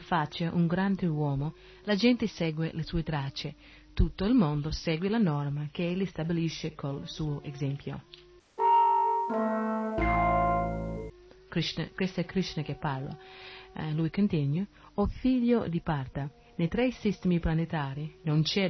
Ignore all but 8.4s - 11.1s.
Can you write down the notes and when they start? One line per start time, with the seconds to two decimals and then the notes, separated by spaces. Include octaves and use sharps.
8.59 G4 A4 A#5
9.30 A3 B3 E5
9.98 A1 E4 F4 C7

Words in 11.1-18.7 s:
Krishna, questo è Krishna che parla. Eh, lui continua, o figlio di Parta, nei tre sistemi planetari non c'è